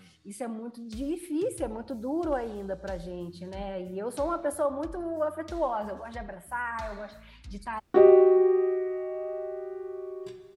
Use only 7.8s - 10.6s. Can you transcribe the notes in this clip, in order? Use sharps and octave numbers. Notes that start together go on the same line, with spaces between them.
F#4 G4 D#5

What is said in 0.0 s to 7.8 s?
isso é muito difícil, é muito duro ainda pra gente, né? E eu sou uma pessoa muito afetuosa, eu gosto de abraçar, eu gosto de estar